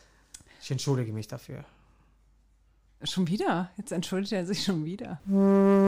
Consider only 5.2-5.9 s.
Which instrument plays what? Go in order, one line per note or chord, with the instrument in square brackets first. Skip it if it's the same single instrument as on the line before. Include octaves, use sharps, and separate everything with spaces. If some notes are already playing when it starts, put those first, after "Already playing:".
[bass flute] G3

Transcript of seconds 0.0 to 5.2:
Ich entschuldige mich dafür. Schon wieder? Jetzt entschuldigt er sich schon wieder.